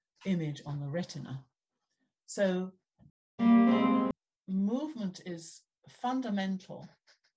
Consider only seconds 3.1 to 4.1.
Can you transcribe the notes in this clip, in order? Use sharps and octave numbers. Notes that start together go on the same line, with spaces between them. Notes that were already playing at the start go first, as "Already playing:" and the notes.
G3 A#3
G#3 C4